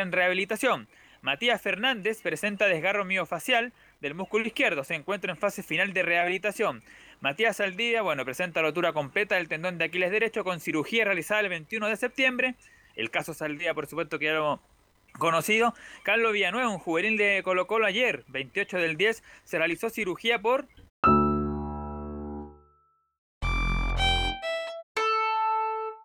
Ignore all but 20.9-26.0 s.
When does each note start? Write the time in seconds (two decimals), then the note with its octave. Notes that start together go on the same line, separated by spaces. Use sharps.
21.04 D2 E6
23.42 F1 D6
23.97 G5
24.43 E5
24.97 A4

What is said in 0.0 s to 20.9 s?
en rehabilitación. Matías Fernández presenta desgarro miofacial del músculo izquierdo, se encuentra en fase final de rehabilitación. Matías Aldía, bueno, presenta rotura completa del tendón de Aquiles derecho con cirugía realizada el 21 de septiembre. El caso Saldía, por supuesto, que ya conocido. Carlos Villanueva, un juvenil de Colo Colo ayer, 28 del 10, se realizó cirugía por